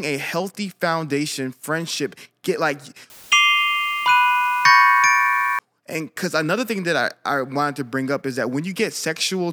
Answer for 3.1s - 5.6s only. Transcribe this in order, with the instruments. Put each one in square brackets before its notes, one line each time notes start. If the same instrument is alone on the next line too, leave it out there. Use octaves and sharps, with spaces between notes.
[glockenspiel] D6 C7 D#7 F7 G7
B5 F#6 D#7
B5 C#6 G6 A6 A#6 C#7
A6 D7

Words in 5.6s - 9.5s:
and because another thing that I, I wanted to bring up is that when you get sexual